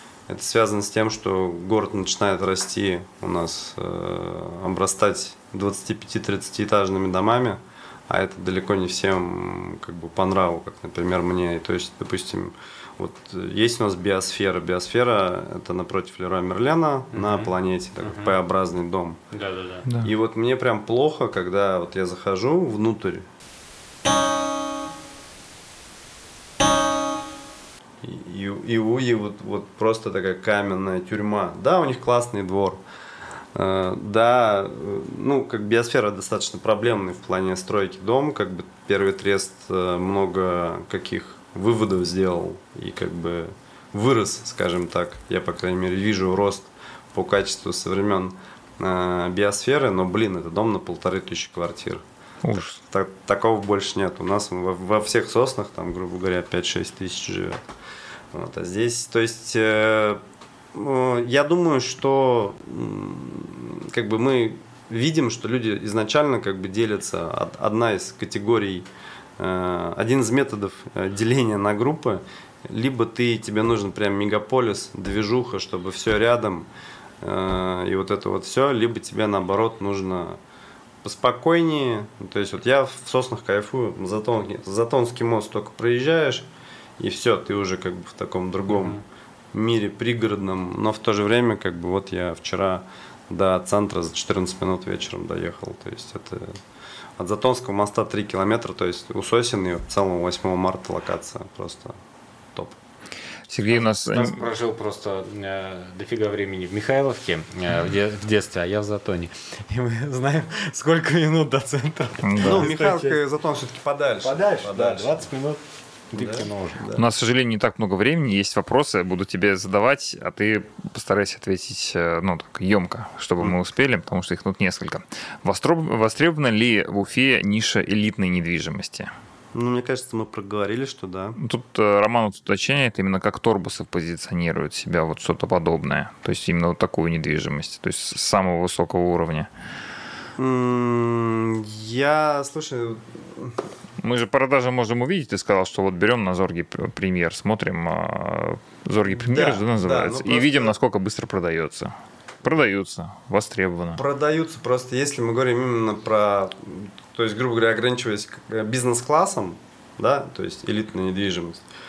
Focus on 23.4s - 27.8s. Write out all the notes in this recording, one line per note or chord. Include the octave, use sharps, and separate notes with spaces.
C#4 D#4
C#4 D#4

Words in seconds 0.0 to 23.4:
это связано с тем, что город начинает расти у нас, э, обрастать 25-30 этажными домами. а это далеко не всем как бы по нраву, как, например, мне. То есть, допустим, вот есть у нас биосфера. Биосфера– это напротив Лероя Мерлена угу. на планете, такой угу. П-образный дом. Да, да, да. И вот мне прям плохо, когда вот я захожу внутрь,